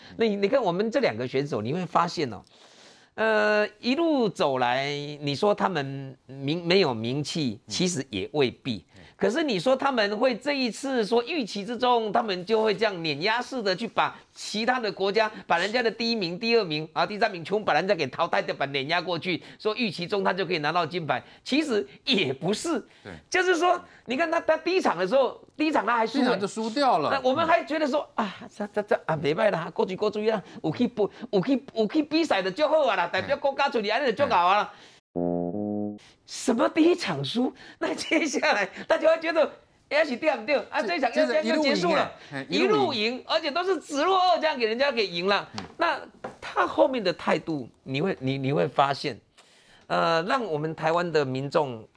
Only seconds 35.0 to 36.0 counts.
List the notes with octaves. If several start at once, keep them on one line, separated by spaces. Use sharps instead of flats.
F2
G#2